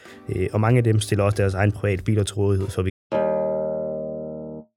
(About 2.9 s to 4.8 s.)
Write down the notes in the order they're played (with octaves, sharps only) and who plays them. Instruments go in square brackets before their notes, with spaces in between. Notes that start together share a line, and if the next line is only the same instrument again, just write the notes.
[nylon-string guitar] D#2 G3